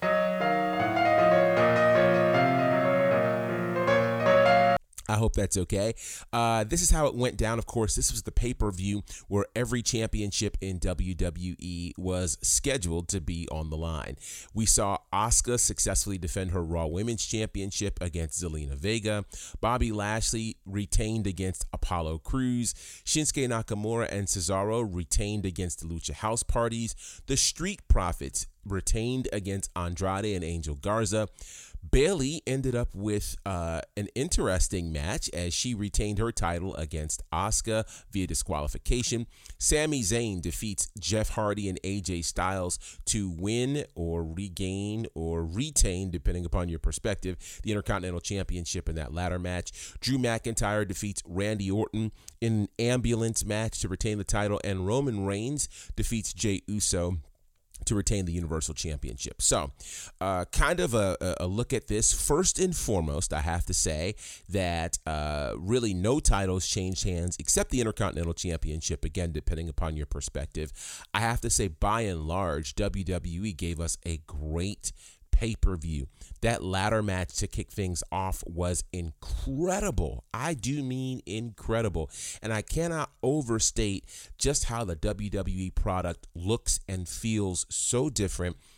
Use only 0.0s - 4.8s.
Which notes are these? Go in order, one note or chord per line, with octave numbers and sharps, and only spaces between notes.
F#3 D#5
D#3 F5
F5
A2 F#5
F5
D#5
F3 D#5
C#5
A#2 D#5
D#5
F3 C#5
D#5
C3 F5
D#5
F#3
C#5
C#5
A#2 D#5
F3
C5
A#2 C#5
D#5
F#3 C#5
F5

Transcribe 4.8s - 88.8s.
I hope that's okay. Uh, this is how it went down. Of course, this was the pay per view where every championship in WWE was scheduled to be on the line. We saw Asuka successfully defend her Raw Women's Championship against Zelina Vega. Bobby Lashley retained against Apollo Crews. Shinsuke Nakamura and Cesaro retained against the Lucha House Parties. The Street Profits retained against Andrade and Angel Garza. Bayley ended up with uh, an interesting match as she retained her title against Asuka via disqualification. Sami Zayn defeats Jeff Hardy and AJ Styles to win or regain or retain, depending upon your perspective, the Intercontinental Championship in that ladder match. Drew McIntyre defeats Randy Orton in an ambulance match to retain the title, and Roman Reigns defeats Jey Uso to retain the Universal Championship. So, uh, kind of a, a, look at this. First and foremost, I have to say that uh, really no titles changed hands except the Intercontinental Championship, again, depending upon your perspective. I have to say, by and large, WWE gave us a great pay per view. That ladder match to kick things off was incredible. I do mean incredible. And I cannot overstate just how the WWE product looks and feels so different